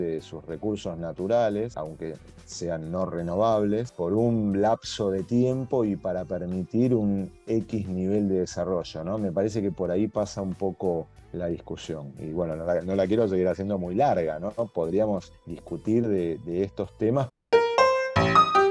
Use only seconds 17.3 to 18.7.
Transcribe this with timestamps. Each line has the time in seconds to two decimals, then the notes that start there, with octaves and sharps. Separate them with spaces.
17.53 A#4
17.78 C5
18.16 A1
18.35 D#6
18.55 G4